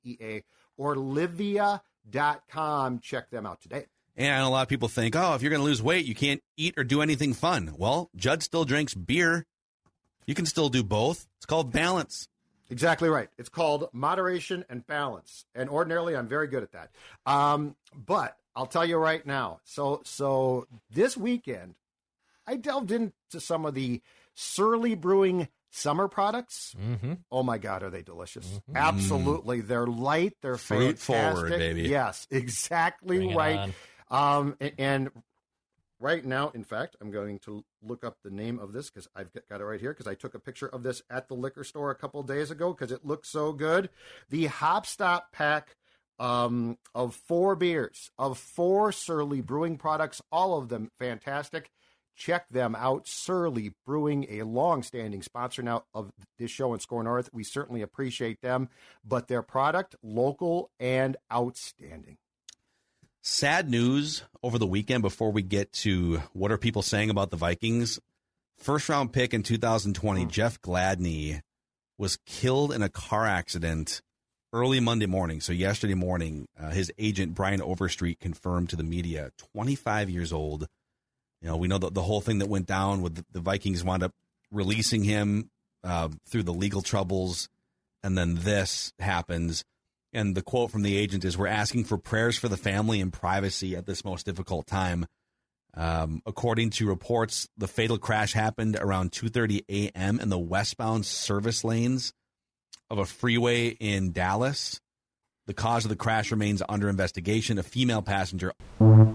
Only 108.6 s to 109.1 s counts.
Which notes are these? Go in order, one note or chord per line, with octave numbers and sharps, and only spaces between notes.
A2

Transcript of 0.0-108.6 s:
E A or livea.com check them out today And a lot of people think, oh, if you're going to lose weight, you can't eat or do anything fun. Well, Judd still drinks beer. You can still do both. It's called balance. Exactly right. It's called moderation and balance. And ordinarily, I'm very good at that. Um, but I'll tell you right now. So, so this weekend, I delved into some of the Surly Brewing summer products. Mm-hmm. Oh my God, are they delicious? Absolutely. They're light. They're Fruit fantastic. forward, baby. Yes, exactly Bring right. Um, and right now, in fact, I'm going to look up the name of this because I've got it right here because I took a picture of this at the liquor store a couple days ago because it looks so good. The Hop Stop pack um, of four beers, of four Surly Brewing products, all of them fantastic. Check them out. Surly Brewing, a long-standing sponsor now of this show in Score North. We certainly appreciate them, but their product, local and outstanding. Sad news over the weekend before we get to what are people saying about the Vikings. First round pick in 2020, Jeff Gladney was killed in a car accident early Monday morning. So yesterday morning, uh, his agent Brian Overstreet confirmed to the media, 25 years old. You know, we know that the whole thing that went down with the, the Vikings wound up releasing him uh, through the legal troubles, and then this happens. And the quote from the agent is, "We're asking for prayers for the family and privacy at this most difficult time." Um, according to reports, the fatal crash happened around 2:30 a.m. in the westbound service lanes of a freeway in Dallas. The cause of the crash remains under investigation. A female passenger